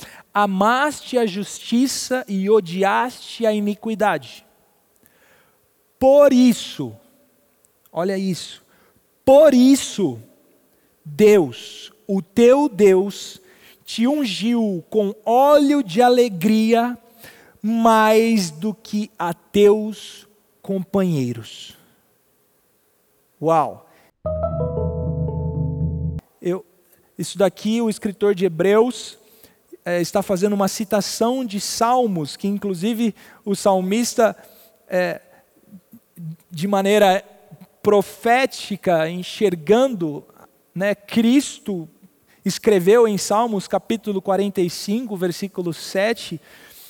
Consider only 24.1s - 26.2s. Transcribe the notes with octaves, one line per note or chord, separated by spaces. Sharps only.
E2 D#5
E5
C3 D#3
B4
E2 A4
C3 D#3
E2 A4
C3 D#3
E2